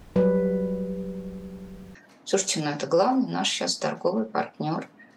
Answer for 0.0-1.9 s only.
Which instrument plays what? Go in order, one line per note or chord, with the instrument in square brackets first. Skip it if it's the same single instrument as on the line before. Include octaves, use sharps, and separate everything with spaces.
[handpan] F#3 G3 B4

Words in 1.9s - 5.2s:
Слушайте, ну это главный наш сейчас торговый партнер,